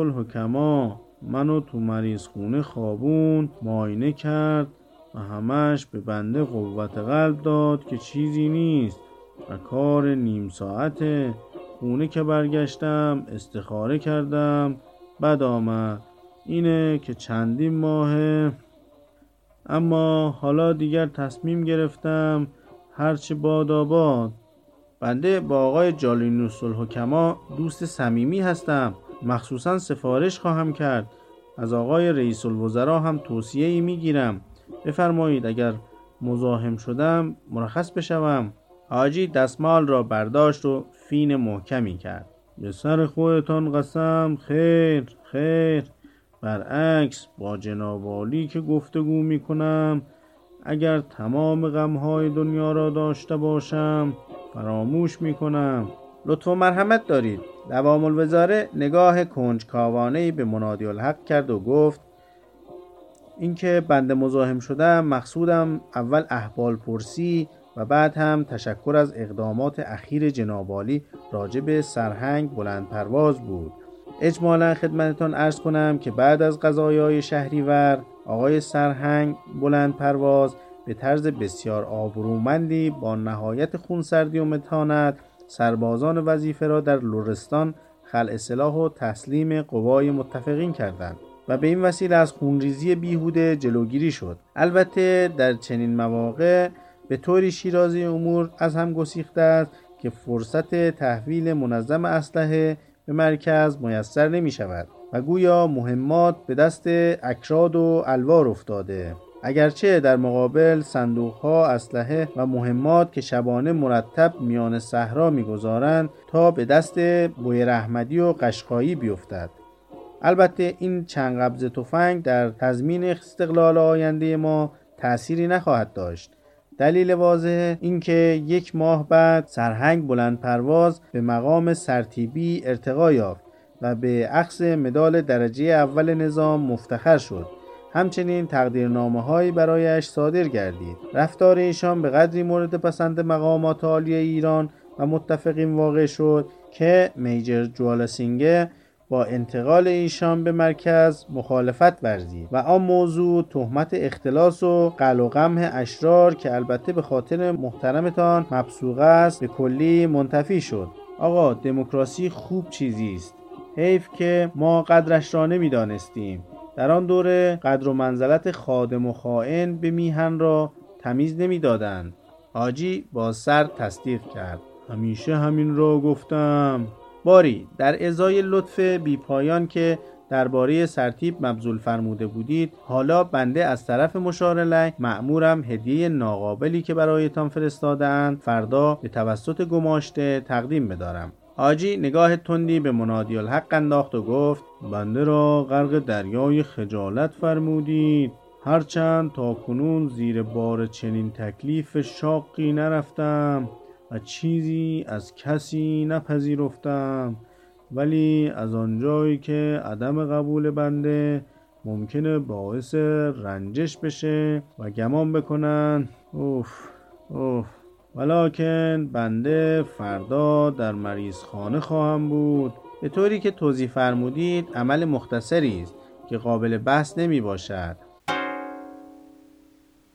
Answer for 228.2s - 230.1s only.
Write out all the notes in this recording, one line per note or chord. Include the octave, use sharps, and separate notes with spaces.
C#4 D#4 F#4 G#4 A#4 C5